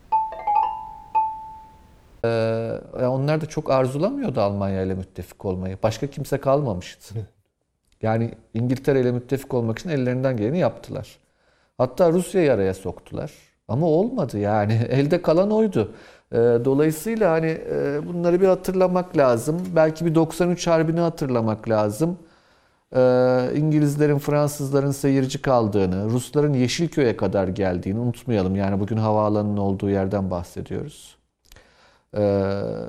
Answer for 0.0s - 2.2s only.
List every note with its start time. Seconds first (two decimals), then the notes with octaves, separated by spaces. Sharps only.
0.12 A5
0.32 E5
0.39 F#5
0.47 G#5
0.55 A5
0.63 B5
1.15 A5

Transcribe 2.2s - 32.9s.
Onlar da çok arzulamıyordu Almanya ile müttefik olmayı. Başka kimse kalmamıştı. Yani İngiltere ile müttefik olmak için ellerinden geleni yaptılar. Hatta Rusya'yı araya soktular. Ama olmadı yani. Elde kalan oydu. Ee, dolayısıyla hani e, bunları bir hatırlamak lazım. Belki bir 93 Harbi'ni hatırlamak lazım. Ee, İngilizlerin, Fransızların seyirci kaldığını, Rusların Yeşilköy'e kadar geldiğini unutmayalım. Yani bugün havaalanının olduğu yerden bahsediyoruz. Ee,